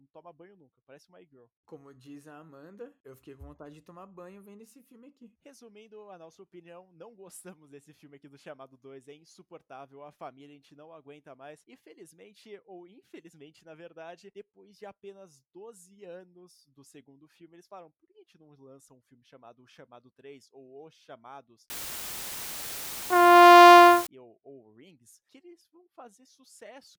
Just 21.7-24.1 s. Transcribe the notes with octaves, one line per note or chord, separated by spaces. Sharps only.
F4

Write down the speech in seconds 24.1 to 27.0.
e ou, ou Rings? Que eles vão fazer sucesso.